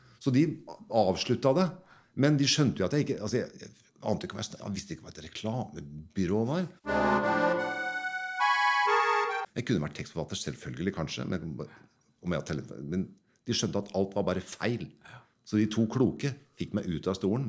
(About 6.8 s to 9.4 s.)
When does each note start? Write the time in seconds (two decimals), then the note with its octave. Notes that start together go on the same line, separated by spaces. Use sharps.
6.86 D2 C3 G#3 D4
7.22 A2 F3 D4
7.58 F#5
8.40 G#5 B5 C#6
8.87 G#4 A#4 A5 C#6
9.29 G5